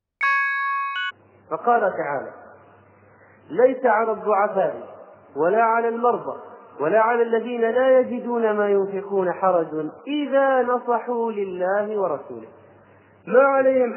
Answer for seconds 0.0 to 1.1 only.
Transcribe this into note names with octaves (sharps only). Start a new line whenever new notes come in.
C#6 G#6 C#7
F#6 F#7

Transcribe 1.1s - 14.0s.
فقال تعالى ليس على الضعفاء ولا على المرضى ولا على الذين لا يجدون ما ينفقون حرج إذا نصحوا لله ورسوله. ما عليهم